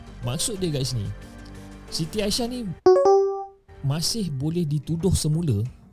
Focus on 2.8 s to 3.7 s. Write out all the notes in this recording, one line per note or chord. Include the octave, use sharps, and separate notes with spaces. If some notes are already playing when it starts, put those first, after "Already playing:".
F#4
C#5
G4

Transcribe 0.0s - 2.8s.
Maksud dia guys ni, Siti Aisyah ni